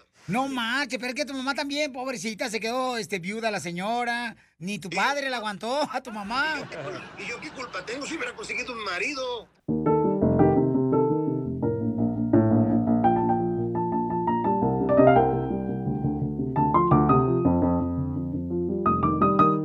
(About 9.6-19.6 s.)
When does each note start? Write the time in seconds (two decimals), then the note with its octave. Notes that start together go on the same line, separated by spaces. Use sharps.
9.68 D#2
9.86 D#3 A4
10.04 G3
10.22 F1
10.39 D#3 G4
10.56 C3
10.74 C3
10.92 D#3 A4
11.10 D#3
11.27 C3
11.45 F1
11.62 A2 A#4
11.81 A#1
11.98 A#1
12.15 A#1
12.33 A2
12.51 A#1
12.69 A#1
12.87 A#1
13.03 F3 G5
13.16 A5
13.21 A#1
13.29 G5
13.39 F3
13.57 A#2
13.74 F3 A5
13.92 A#1 A5
14.09 F3 A5
14.27 A#1 A#5
14.44 G3 A5
14.62 C2
14.80 C3
14.89 D5
14.97 C3 D#5
15.07 F5
15.16 C2 G5
15.33 C2
15.50 G3
15.68 C2
15.86 D2
16.04 D2
16.21 D2
16.38 C3
16.56 D2 A5
16.74 F3 C6
16.91 D2 D6
17.09 C3 D#6
17.27 F3
17.45 F2
17.62 F2
17.80 F2
17.97 D3
18.16 F2
18.33 F2
18.50 F3
18.69 G3
18.85 F1 D#6
19.03 D#3 D6
19.21 G3 D#6
19.39 D#3 D#6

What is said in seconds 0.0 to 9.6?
No marche, pero es que tu mamá también, pobrecita, se quedó este, viuda la señora. Ni tu padre la aguantó a tu mamá. ¿Y yo qué culpa tengo si hubiera conseguido un marido?